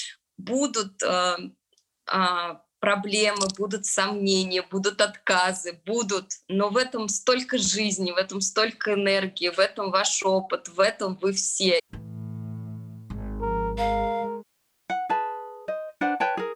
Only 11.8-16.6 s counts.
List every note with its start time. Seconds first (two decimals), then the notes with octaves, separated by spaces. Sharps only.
11.93 A2 E3
13.10 G#1
13.41 F3 A#4
13.78 G#3 A#4 F5
14.90 F#5
15.09 G#4 B4 A5
15.68 C5 D#5
16.01 D4 B4 C5 F#5
16.20 B4 C#5 G5 A5
16.37 G#4 A#4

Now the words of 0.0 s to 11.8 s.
будут э, э, проблемы, будут сомнения, будут отказы, будут, но в этом столько жизни, в этом столько энергии, в этом ваш опыт, в этом вы все.